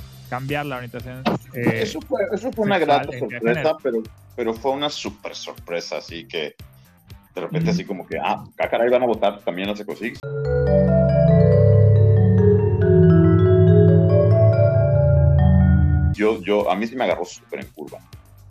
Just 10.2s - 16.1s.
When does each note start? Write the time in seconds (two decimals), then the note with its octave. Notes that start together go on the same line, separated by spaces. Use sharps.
10.23 C#3 A4
10.45 D2 B4
10.67 F#3 D5
10.88 C#3 E5
11.09 E3 D5
11.28 G#2 A4
11.40 B4
11.52 G#2 C#5
11.73 G#2
11.95 F#2 A4
12.16 F#3
12.38 F#2 G#4
12.60 F#2
12.82 E3 F#4
13.03 E3
13.10 E4
13.25 G#2
13.39 F#4
13.45 E3
13.67 E3 G#4
13.88 E3 C#5
14.09 A2 D5
14.31 A2 E5
14.53 C#3 D5
14.74 E2
14.95 C#3
15.17 E2
15.39 F#3
15.61 D2
15.83 D2